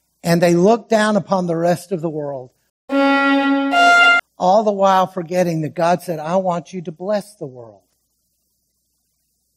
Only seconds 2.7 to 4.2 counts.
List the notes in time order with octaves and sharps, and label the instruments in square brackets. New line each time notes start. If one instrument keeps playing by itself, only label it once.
[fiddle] C#4
F5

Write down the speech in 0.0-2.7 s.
and they looked down upon the rest of the world,